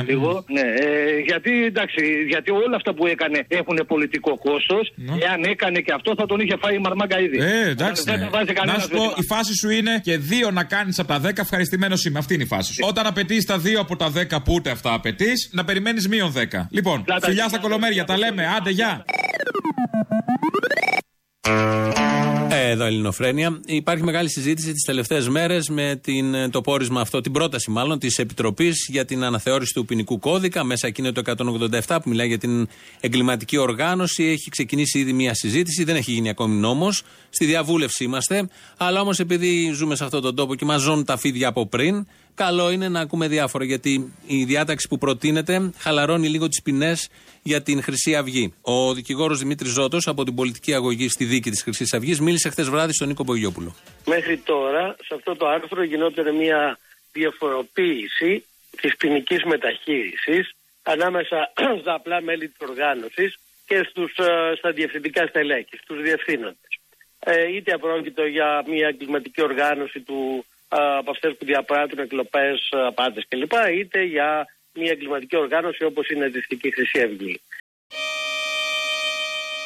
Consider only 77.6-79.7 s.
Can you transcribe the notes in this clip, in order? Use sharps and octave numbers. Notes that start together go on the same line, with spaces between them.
D#5 D6